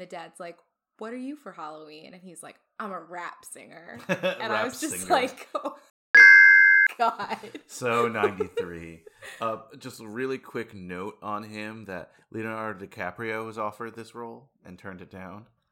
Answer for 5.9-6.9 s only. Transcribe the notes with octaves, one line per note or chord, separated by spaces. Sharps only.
G6 G#6 C7